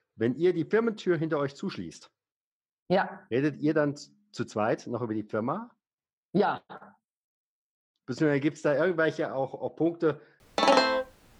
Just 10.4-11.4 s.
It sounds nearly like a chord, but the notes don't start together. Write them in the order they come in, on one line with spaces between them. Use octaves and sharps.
A3 E4 C#4 C4 C5